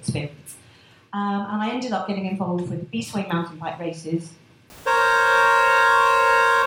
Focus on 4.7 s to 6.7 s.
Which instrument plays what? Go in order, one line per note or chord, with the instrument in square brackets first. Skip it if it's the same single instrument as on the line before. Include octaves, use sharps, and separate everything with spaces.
[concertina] A#4 C5 C#5